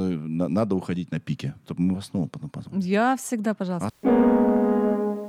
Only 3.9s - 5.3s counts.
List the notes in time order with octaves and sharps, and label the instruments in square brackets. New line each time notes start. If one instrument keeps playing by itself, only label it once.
[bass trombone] G#3 [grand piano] A#3 B3 C#4